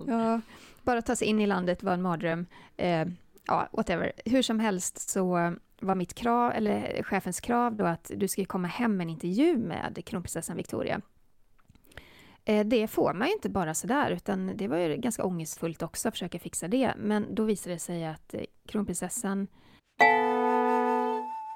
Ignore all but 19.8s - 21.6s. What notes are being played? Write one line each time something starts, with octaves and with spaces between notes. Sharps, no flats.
B3 A4 F5 G#5 A5